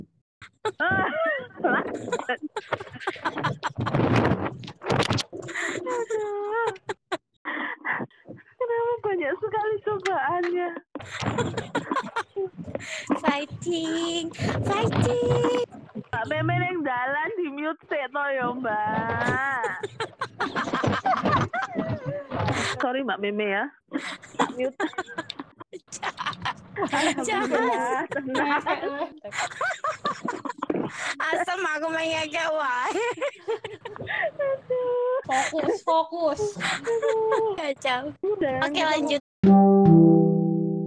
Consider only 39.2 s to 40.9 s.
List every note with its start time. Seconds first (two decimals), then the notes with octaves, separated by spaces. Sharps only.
39.44 G3 G4
39.86 E3